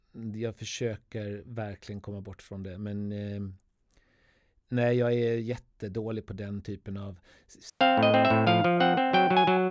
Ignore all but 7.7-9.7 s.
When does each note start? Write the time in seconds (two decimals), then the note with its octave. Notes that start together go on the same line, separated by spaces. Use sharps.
7.81 C4 F5
7.97 A2
8.03 D#5
8.14 C4
8.25 E5
8.30 A2
8.47 F3 F5
8.64 F3
8.80 C4 F#5
8.97 C4
9.13 F#3 G5
9.30 F#3
9.37 G#5
9.47 F#3